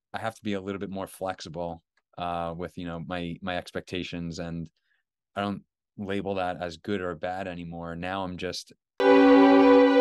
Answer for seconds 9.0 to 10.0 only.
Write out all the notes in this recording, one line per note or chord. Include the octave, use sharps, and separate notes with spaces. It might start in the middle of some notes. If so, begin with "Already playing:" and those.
Already playing: C#4 G4 B4
B4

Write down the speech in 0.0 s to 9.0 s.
I have to be a little bit more flexible uh, with, you know, my my expectations, and I don't label that as good or bad anymore. Now I'm just